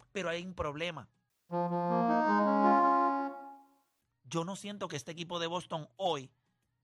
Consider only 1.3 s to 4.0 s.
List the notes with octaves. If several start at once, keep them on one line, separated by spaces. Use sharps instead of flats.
F3
F3
A#3
D#4
G#3
C#4
F4
C#4